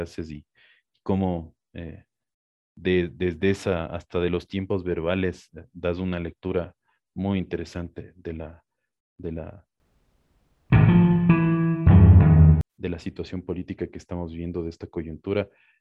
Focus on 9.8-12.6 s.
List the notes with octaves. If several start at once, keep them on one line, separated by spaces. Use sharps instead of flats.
G#1 A2 C3
F3
E3
E2 G2 E3 F3
E2 D#3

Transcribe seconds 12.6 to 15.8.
de la situación política que estamos viendo, de esta coyuntura